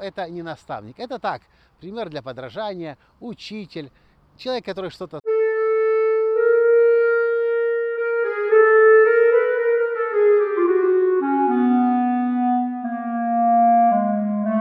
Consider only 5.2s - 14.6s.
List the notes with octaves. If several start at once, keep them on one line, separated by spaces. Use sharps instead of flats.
A4
A#4
A#4
G#4
A4
A#4
B4
A#4
A#4
A4
G#4
G4
F4
F#4
C#4
B3
A#3
G#3
A3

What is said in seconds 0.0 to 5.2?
это не наставник. Это так, пример для подражания, учитель, человек, который что-то